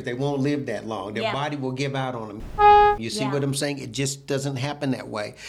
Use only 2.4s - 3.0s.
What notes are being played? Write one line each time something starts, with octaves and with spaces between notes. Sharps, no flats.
G#4